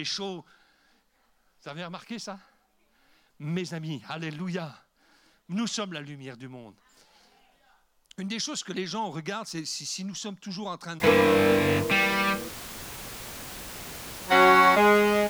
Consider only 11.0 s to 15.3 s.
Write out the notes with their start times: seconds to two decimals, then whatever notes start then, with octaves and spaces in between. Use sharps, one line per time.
11.04 G2 D3 E3 A#3
11.91 G3
14.29 F#3 C#4 F#4
14.76 G#3